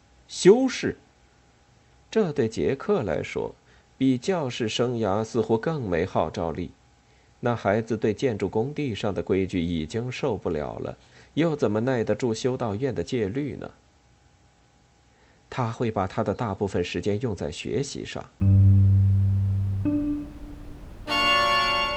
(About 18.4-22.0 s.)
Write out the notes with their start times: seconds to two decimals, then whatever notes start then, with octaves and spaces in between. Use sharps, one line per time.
18.41 G2
19.85 D4
21.07 A#2 F#3 D4 F5 C#6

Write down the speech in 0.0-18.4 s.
”“修士？”这对杰克来说，比教士生涯似乎更没号召力。那孩子对建筑工地上的规矩已经受不了了。又怎么耐得住修道院的戒律呢？他会把他的大部分时间用在学习上。